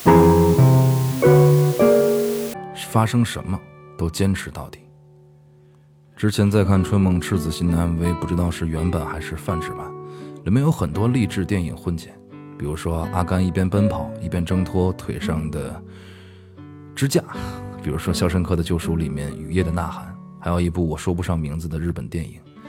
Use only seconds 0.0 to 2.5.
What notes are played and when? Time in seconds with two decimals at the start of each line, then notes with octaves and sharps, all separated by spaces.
0.06 F2 E3 C4 G#4 A#5
0.58 C3
1.22 D3 F#4 B4 C#5
1.79 A#3 G#4 D5